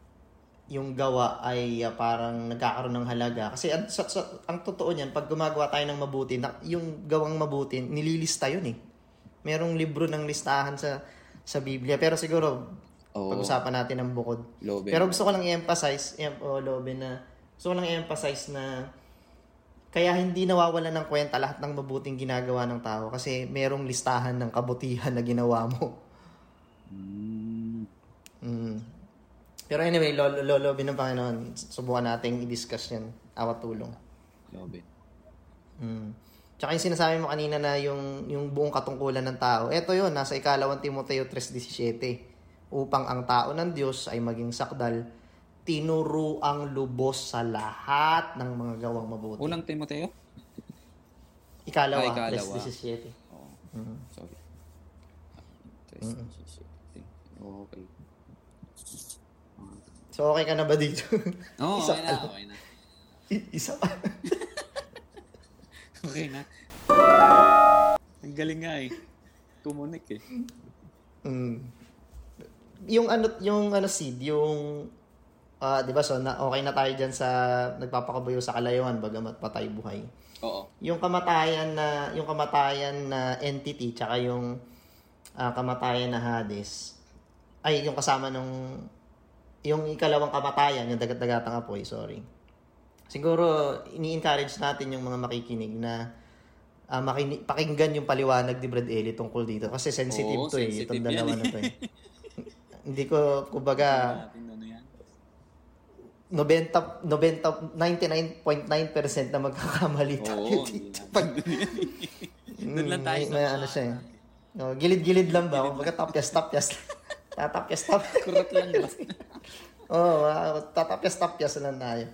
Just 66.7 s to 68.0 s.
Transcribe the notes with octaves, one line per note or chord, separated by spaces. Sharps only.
D5
E5
F5
G#5
D#5